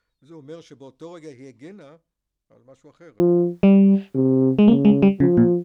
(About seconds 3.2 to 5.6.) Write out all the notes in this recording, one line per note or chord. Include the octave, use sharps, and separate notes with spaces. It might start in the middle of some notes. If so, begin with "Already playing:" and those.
Already playing: F3
G3
C3
G#3
C#3 A#3
G#3
G3
C#3 F3
A#2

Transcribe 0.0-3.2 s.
זה אומר שבאותו רגע היא הגנה על משהו אחר,